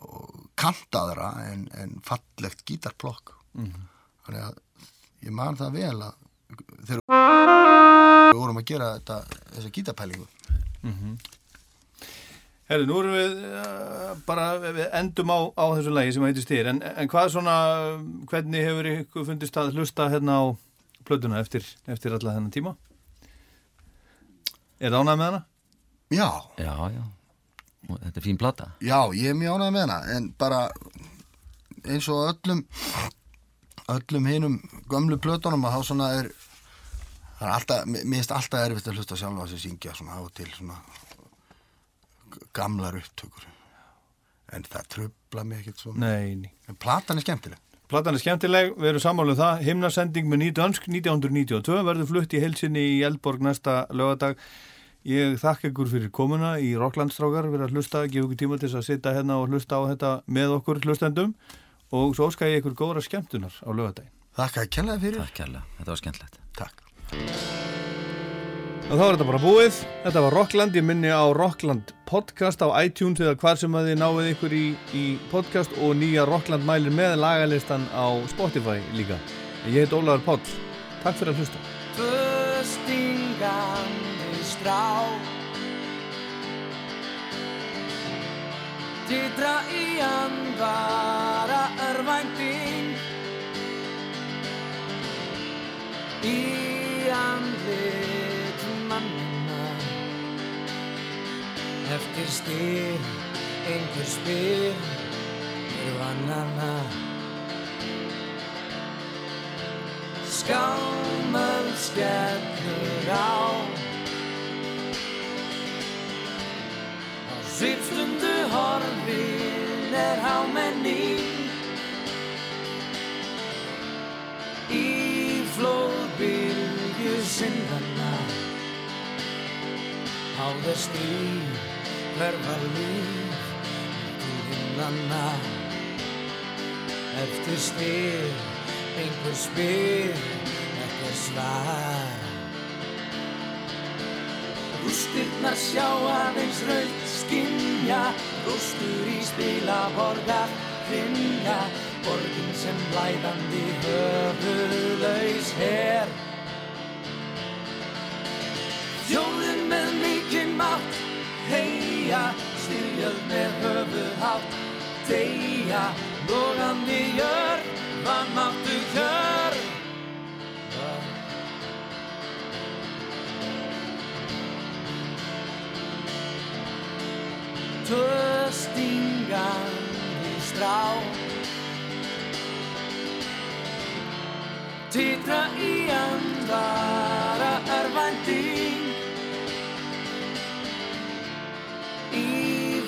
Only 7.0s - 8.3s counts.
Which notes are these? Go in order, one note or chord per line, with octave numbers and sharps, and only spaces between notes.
C4
D#4
F4
D#4